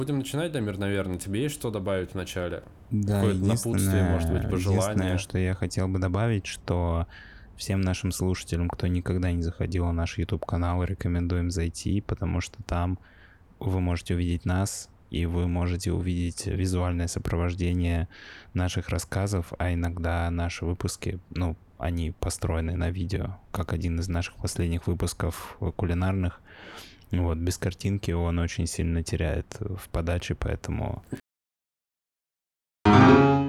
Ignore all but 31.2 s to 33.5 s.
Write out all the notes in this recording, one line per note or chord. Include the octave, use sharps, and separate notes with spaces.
G#2
C3
F2
C#3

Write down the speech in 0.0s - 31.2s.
Будем начинать, Дамир, наверное. Тебе есть что добавить в начале? Да, Какое-то напутствие, может быть, пожелание? Единственное, что я хотел бы добавить, что всем нашим слушателям, кто никогда не заходил на наш YouTube-канал, рекомендуем зайти, потому что там вы можете увидеть нас, и вы можете увидеть визуальное сопровождение наших рассказов, а иногда наши выпуски, ну, они построены на видео, как один из наших последних выпусков кулинарных. Вот, без картинки он очень сильно теряет в подаче, поэтому